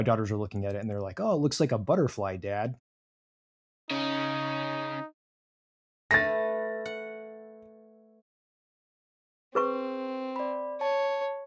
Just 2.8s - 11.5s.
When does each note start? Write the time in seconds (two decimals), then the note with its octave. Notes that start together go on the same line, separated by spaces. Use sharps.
3.91 C#3 C#4 D#4
6.11 A3 B4 A6 A#6
6.85 F#5
9.55 C4 G#4 B4 C#6
10.36 D5 B5
10.81 C#5 A5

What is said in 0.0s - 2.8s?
daughters are looking at it and they're like, oh, it looks like a butterfly, dad.